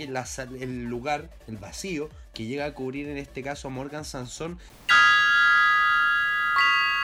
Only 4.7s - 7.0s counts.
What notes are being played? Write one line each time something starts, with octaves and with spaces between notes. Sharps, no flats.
D#6 F6 F#6 G#6 B6 F7
C#6 B6 F7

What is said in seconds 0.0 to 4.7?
que el lugar, el vacío, que llega a cubrir en este caso a Morgan Sansón